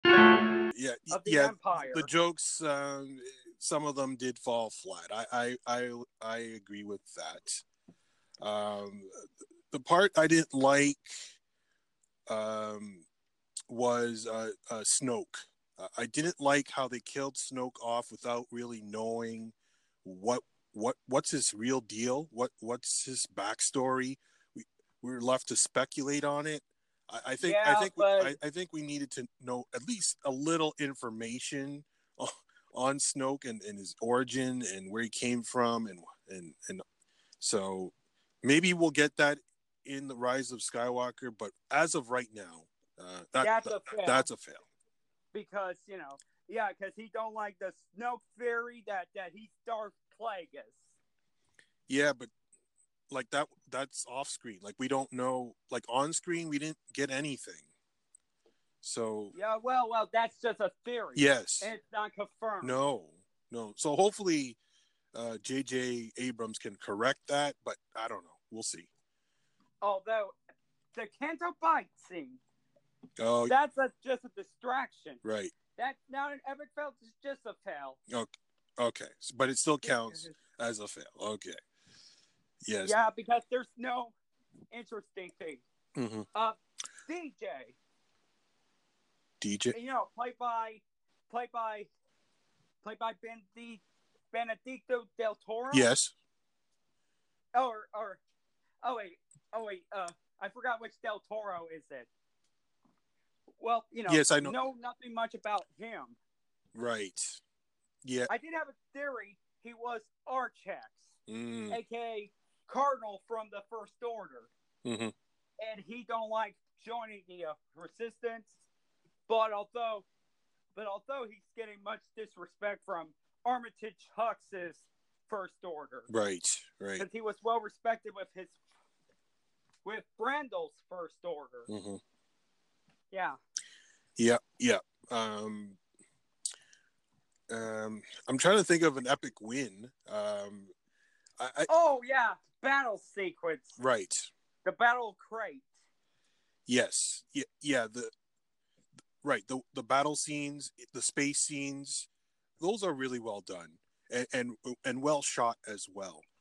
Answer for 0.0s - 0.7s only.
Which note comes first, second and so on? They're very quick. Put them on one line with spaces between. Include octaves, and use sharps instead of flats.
F4 F#4 C#5 A3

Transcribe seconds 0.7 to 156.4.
Yeah. of the yeah. empire. the jokes um, some of them did fall flat I, I i i agree with that um the part i didn't like um was uh, uh snoke uh, i didn't like how they killed snoke off without really knowing what what what's his real deal? What what's his backstory? We we're left to speculate on it. I, I think Yeah, I think but- we, I, I think we needed to know at least a little information on, Snoke and, and his origin and where he came from and and and so maybe we'll get that in the Rise of Skywalker. But as of right now, uh, that, That's a fail. that's a fail. because you know, yeah, because he don't like the Snoke theory that that he's Darth Plagueis. Yeah, but like that that's off screen. Like we don't know like on screen we didn't get anything. So Yeah, well, well, that's just a theory. yes. and it's not confirmed. No. No. So hopefully uh JJ Abrams can correct that, but I don't know. We'll see. Although the Canto Bight scene, Oh, that's a, just a distraction. right. That's not an epic fail. It's just a fail. Okay okay. But it still counts as a fail. Okay. Yes. Yeah, because there's no interesting thing. hmm Uh, DJ, DJ. you know, played by, played by, played by Benendi- Benedicto del Toro. Yes. Or, or, oh wait, oh wait, uh, I forgot which del Toro is it. Well, you know, Yes, I know. know nothing much about him. Right. Yeah. I did have a theory. He was Archex, Mm. aka Cardinal from the First Order, hmm and he don't like joining the uh, Resistance. But although, but although he's getting much disrespect from Armitage Hux's First Order, Right. Right. because he was well respected with his with Brendol's First Order. hmm Yeah, Yeah, yeah. Um, um, I'm trying to think of an epic win. Um, I, I Oh yeah, battle sequence, right. the battle crate. Yes. Yeah. Yeah. The right. The the battle scenes, the space scenes, those are really well done and and, and well shot as well.